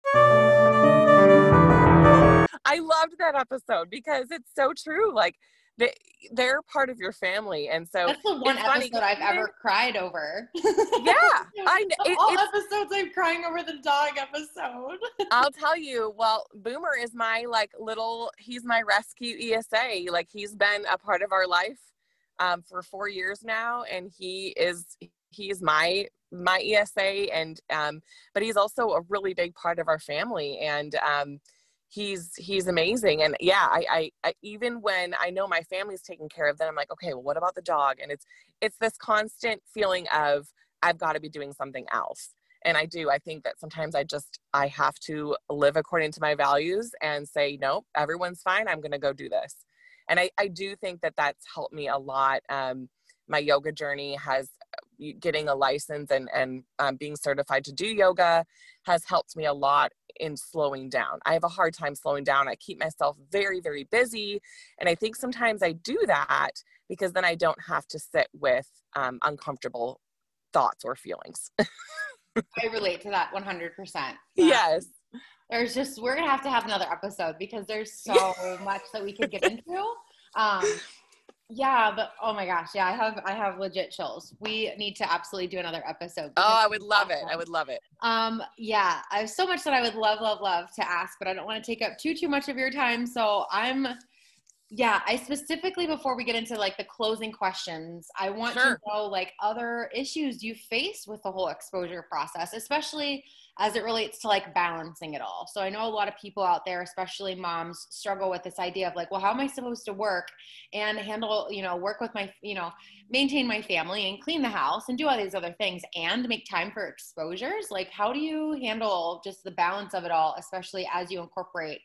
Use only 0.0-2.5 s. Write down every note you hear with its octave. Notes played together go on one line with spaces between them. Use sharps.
C#5
B2 D5
A3
A3
A3
D5
D3 D#5
D3
D5
G3
D5
D3
E2 B4
E1 B4
E2
E2 D5
C5
E1 C#5